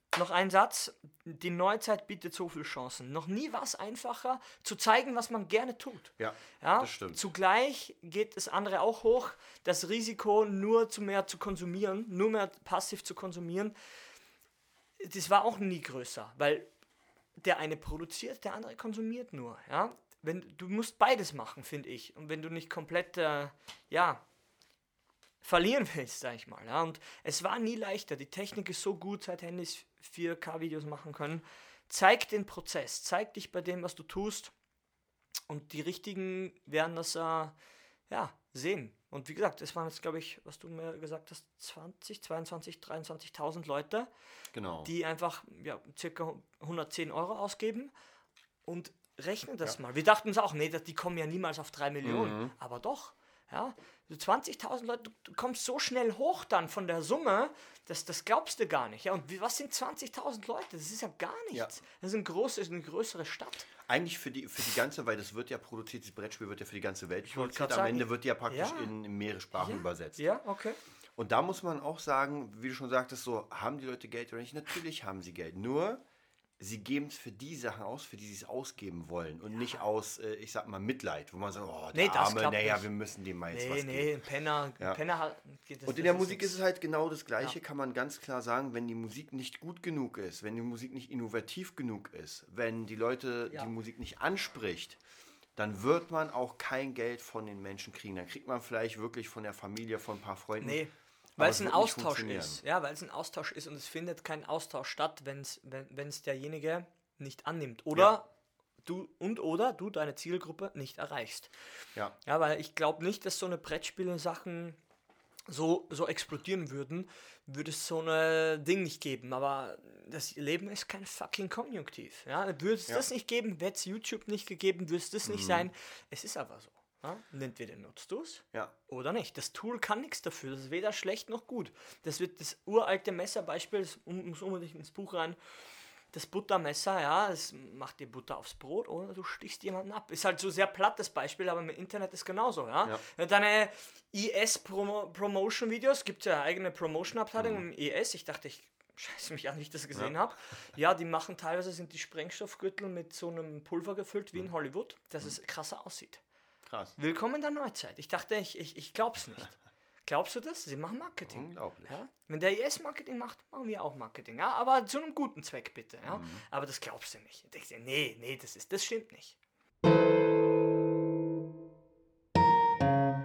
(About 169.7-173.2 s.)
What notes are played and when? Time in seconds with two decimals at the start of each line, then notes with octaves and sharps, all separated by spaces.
169.84 D#3 E4 A4 B4 C5
172.35 A#4
172.80 C#3